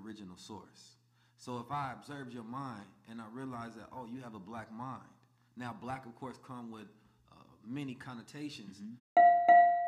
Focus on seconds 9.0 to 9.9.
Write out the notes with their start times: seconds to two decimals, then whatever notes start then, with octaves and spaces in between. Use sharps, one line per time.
9.17 F5
9.49 F5